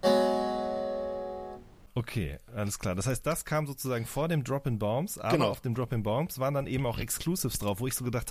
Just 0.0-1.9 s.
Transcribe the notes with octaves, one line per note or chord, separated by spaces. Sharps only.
F#3 G#3 B3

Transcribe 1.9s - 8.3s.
Okay, alles klar. Das heißt, das kam sozusagen vor dem Drop in Bombs, aber Genau. auf dem Drop in Bombs waren dann eben auch Exclusives drauf, wo ich so gedacht